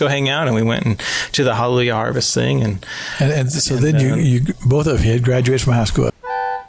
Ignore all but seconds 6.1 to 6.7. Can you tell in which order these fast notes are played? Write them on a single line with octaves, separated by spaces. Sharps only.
B4 A5 G5